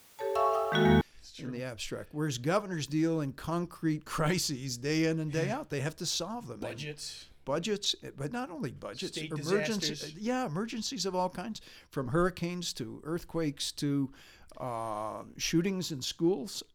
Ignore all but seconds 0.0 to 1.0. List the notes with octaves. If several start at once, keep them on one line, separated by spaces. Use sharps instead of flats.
G4 A4 C#5 A5
E5 F5 G#5 C#6 E6
F5 G5 D#6 E6
D#3 G#3 A#3 F#4 A4
E2 D#3 A#3 F5 G6 A#6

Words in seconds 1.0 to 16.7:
In the abstract, whereas governors deal in concrete crises day in and day out. They have to solve them. And Budgets. budgets, but not only budgets, State emergencies. disasters. Yeah, emergencies of all kinds, from hurricanes to earthquakes to uh, shootings in schools.